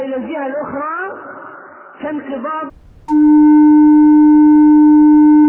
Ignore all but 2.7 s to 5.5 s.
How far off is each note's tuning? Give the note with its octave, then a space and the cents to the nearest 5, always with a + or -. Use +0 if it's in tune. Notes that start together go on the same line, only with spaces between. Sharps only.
D4 +45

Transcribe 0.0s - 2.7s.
إلى الجهة الأخرى كانقباض